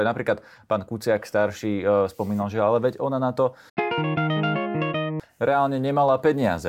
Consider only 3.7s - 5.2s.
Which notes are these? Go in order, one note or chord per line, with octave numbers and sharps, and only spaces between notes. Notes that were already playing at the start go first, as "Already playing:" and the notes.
F4 G#4
A#4
D#3
C#5
D#3 F5
D#5
G#3
F5
F4 C#5
D#3
C#5
D#3 D#5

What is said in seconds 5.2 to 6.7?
reálne nemala peniaze.